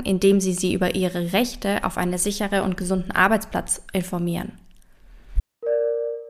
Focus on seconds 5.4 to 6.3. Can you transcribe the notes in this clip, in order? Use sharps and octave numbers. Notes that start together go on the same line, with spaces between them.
A#4 D5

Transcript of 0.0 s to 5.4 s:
indem sie sie über ihre Rechte auf eine sichere und gesunden Arbeitsplatz informieren.